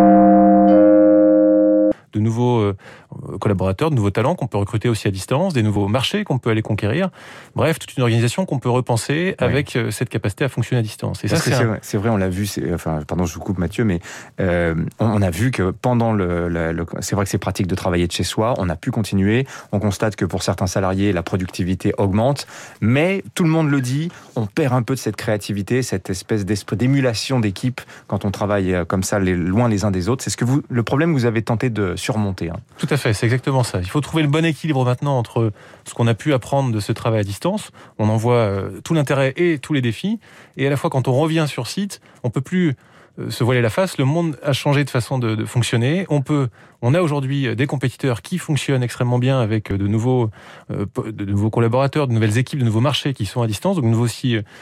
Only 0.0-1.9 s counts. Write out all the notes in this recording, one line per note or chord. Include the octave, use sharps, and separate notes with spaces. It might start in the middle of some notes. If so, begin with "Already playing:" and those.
Already playing: G3 D#4 C5 F5
D#4 C5 D#5